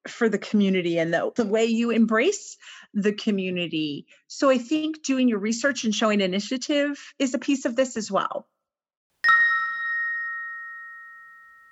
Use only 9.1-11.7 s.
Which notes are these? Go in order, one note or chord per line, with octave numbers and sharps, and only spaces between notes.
E6 A#6